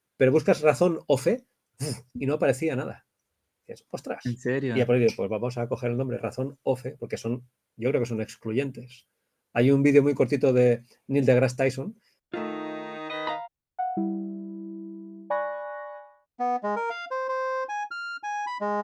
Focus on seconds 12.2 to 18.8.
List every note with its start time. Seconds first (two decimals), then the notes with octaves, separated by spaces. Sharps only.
12.34 D#3 A3 D#4 F4
13.09 D#3 B4 D#5
13.27 F5 A#5 B5
13.79 F5 F#5
13.97 G3 E4
15.30 D5 G#5 B5 C#6 F#6 A#6
16.39 B3
16.63 G#3
16.76 A#4
16.90 F5
17.11 C5
17.29 C5
17.69 G#5
17.91 F6
18.23 G#5
18.47 B5
18.61 G#3